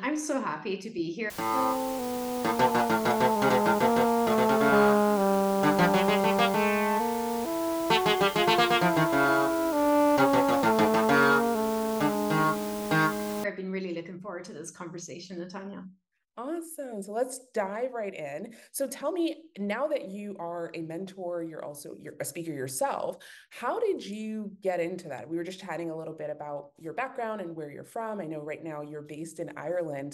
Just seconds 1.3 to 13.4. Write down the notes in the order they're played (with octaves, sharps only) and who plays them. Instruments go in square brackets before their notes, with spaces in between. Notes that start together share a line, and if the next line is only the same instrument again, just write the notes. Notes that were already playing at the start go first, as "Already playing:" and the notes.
[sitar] A2
[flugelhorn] C4
B3
[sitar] A2 [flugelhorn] A#3
[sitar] B2
A#2
[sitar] A2 [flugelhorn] A3
[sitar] A#2
B2
[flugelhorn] G#3
[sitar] C3
B2
A2
[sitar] B2 [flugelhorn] A#3
[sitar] B2
[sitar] A#2 [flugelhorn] A3
[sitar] B2
C3
C#3
[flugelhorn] G#3
G3
[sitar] D3
F3
F#3
G#3
A3
A#3
[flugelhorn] G#3 [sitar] A3
[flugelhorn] A#3
E4
[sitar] A3 [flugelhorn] F#4
[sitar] G#3
G3
[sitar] G#3 [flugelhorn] F4
[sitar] A3
A#3
A#3
[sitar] F3 [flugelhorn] E4
[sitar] D#3
C#3
[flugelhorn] E4
D4
[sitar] C3 [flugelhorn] C#4
[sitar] B2
A#2
[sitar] A2 [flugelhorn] A3
[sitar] G#2
A2
[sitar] C#3 [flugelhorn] A#3
[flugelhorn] A3
[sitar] D3 [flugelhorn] G#3
[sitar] D#3
[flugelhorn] G#3
[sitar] D#3